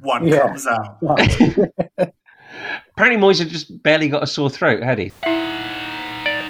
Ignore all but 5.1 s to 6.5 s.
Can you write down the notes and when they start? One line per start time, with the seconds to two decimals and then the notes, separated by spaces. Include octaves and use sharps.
5.23 D#4 E4 E5 F#5
6.26 D5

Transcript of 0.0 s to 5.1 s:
One Yeah. comes out. Apparently, Moyes had just barely got a sore throat, had he?